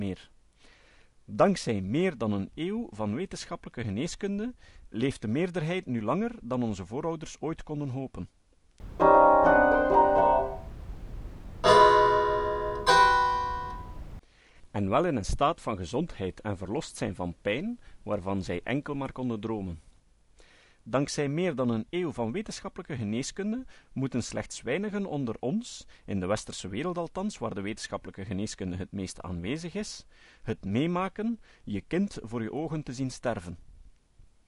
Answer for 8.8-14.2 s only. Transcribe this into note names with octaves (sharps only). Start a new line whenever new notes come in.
G3 C#4 D#4 C5
F5
C4 D4 F#5 D#6
C5 G5 C6
G3 F#5 A#5
C5 E5 F#5 B5
B2 G#3 F4 B4
F#4 B4 G5 C6